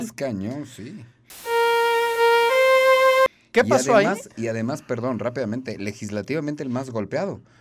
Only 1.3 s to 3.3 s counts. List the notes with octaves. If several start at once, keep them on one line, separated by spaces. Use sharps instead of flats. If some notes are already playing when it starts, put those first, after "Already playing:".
A#4
A#4
C5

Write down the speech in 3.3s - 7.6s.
¿Qué Y pasó además- ahí? Y además, perdón, rápidamente, legislativamente el más golpeado,